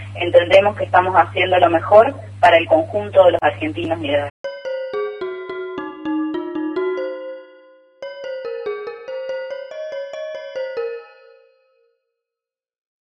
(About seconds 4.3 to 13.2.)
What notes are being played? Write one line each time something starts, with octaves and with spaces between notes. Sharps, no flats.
C#5
C5
G#4
F#4
F#4
D#4
D#4
F4
D#4
F#4
C5
C#5
C5
A#4
G#4
A#4
C5
C5
C#5
D#5
C#5
D#5
C#5
C5
A#4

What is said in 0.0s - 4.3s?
entendemos que estamos haciendo lo mejor para el conjunto de los argentinos y de las